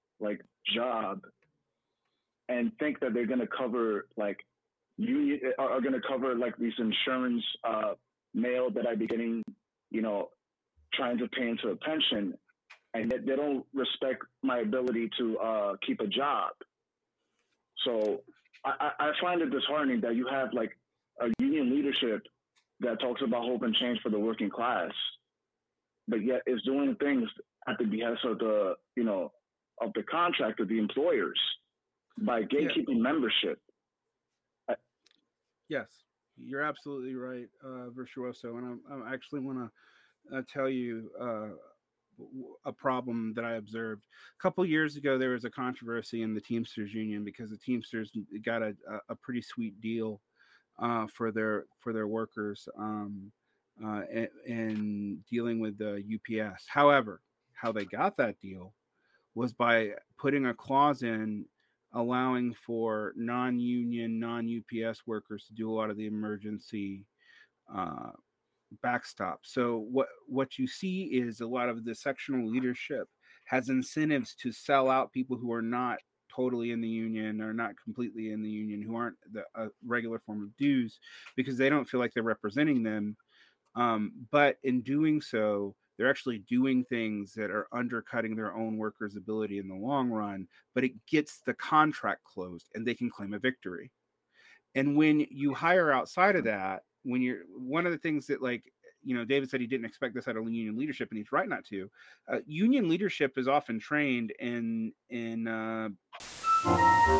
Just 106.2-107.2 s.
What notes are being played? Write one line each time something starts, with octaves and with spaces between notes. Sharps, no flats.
E6
F#2 A2 F3 B3 D4 F4
A#5
D#2